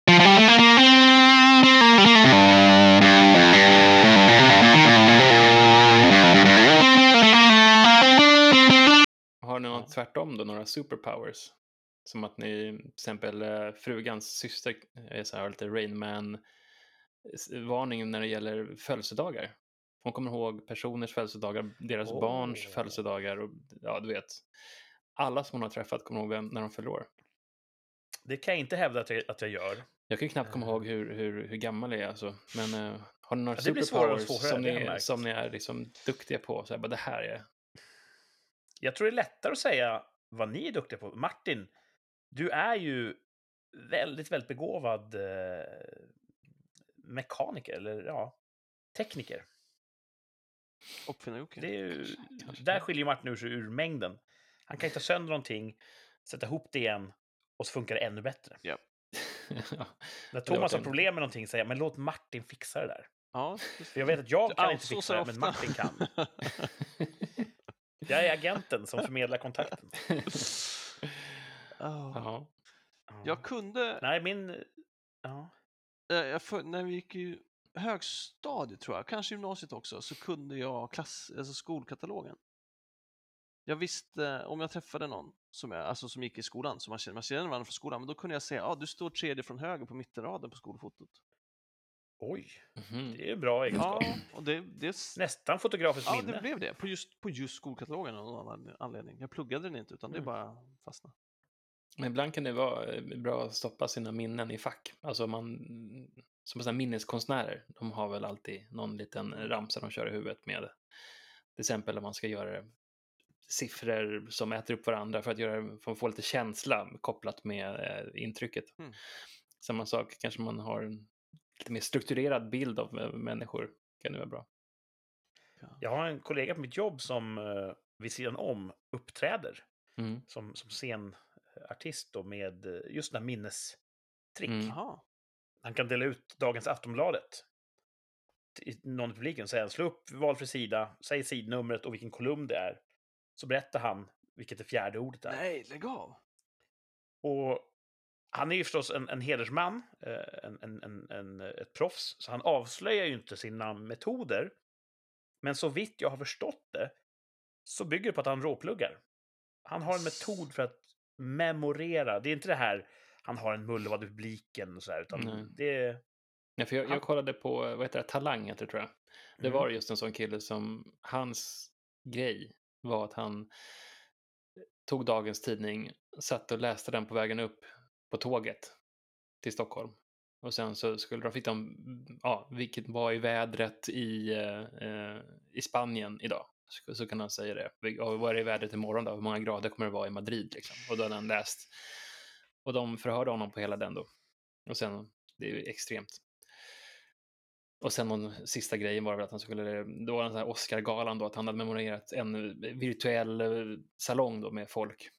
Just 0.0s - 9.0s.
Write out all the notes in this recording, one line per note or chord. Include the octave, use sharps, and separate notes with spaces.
F3
F3
G3
A3
A#3
A#3
C4
C4
A#3
G3
A#3
A3
C3
G2
G2
F2
G2
A2
G2
A#2
C3
G2
A#2
D#3
A#2
A2
A#2
C3
A#2
F2
G2
F2
G2
G2
A2
D#3
C4
C4
A#3
A3
A#3
A3
A#3
C4
D4
C4
C4
D4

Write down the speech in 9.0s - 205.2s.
Har ni något Ja. tvärtom då, några superpowers? Som att ni, till exempel eh, frugans syster är så här, lite Rain Man-varning när det gäller födelsedagar. Hon kommer ihåg personers födelsedagar, deras Åh. barns födelsedagar och ja, du vet. Alla som hon har träffat kommer ihåg vem, när de fyller år. Det kan jag inte hävda att jag, att jag gör. Jag kan ju knappt komma ihåg hur, hur, hur gammal jag är alltså. Men eh, har ni några Ja, superpowers som, ni, som ni är liksom duktiga på? Så här, bara, det här är... Jag tror det är lättare att säga vad ni är duktiga på. Martin, du är ju väldigt, väldigt begåvad eh, mekaniker, eller ja, tekniker. Uppfinna Jocke. Det är ju, Kanske. där skiljer Martin ur sig ur mängden. Han kan ju ta sönder någonting, sätta ihop det igen och så funkar det ännu bättre. ja. När Thomas har problem med någonting säger jag, men låt Martin fixa det där. Ja, För jag vet att jag kan inte fixa det, men ofta. Martin kan. Jag är agenten som förmedlar kontakten. Ja. ja. Jag kunde, Nej, min... Ja. jag för, när vi gick i högstadiet tror jag, kanske gymnasiet också, så kunde jag klass, alltså skolkatalogen. Jag visste, om jag träffade någon som, jag, alltså som gick i skolan, som man känner, man känner varandra från skolan, men då kunde jag säga, ja ah, du står tredje från höger på mittenraden på skolfotot. Oj, Mhm. det är bra egenskap. Ja, och det, det, Nästan fotografiskt ja, minne. det blev det, på just, på just skolkatalogen av någon annan anledning. Jag pluggade den inte, utan det Mm. bara fastnade. Men ibland kan det vara eh, bra att stoppa sina minnen i fack. Alltså man, som sådana minneskonstnärer, de har väl alltid någon liten ramsa de kör i huvudet med. Till exempel om man ska göra siffror som äter upp varandra för att, göra, för att få lite känsla kopplat med eh, intrycket. Mm. Samma sak, kanske man har en lite mer strukturerad bild av eh, människor. Kan det vara bra. Jag har en kollega på mitt jobb som vid sidan om uppträder Mm. som, som scenartist då med just den här minnestrick. Mm. Han kan dela ut dagens Aftonbladet till någon i publiken och säga slå upp valfri sida, säg sidnumret och vilken kolumn det är. Så berättar han vilket det fjärde ordet är. Nej, lägg av. Och han är ju förstås en, en hedersman, eh, en, en, en, en, ett proffs, så han avslöjar ju inte sina metoder. Men så vitt jag har förstått det så bygger det på att han råpluggar. Han har en metod för att memorera. Det är inte det här han har en mullvad i publiken och så här, utan Nej. det. Ja, för jag, jag kollade på, vad heter det, Talang heter det tror jag. Det Mm. var just en sån kille som, hans grej var att han tog dagens tidning, satt och läste den på vägen upp på tåget till Stockholm. Och sen så skulle de, fick de, ja, vilket var i vädret i, eh, eh, i Spanien idag. Så, så kan han säga det. Och vad är vädret imorgon då? Hur många grader kommer det vara i Madrid? Liksom? Och då hade han läst. Och de förhörde honom på hela den då. Och sen, det är ju extremt. Och sen någon sista grejen var väl att han skulle, det var en sån här Oscar-galan då, att han hade memorerat en virtuell eh, salong då med folk.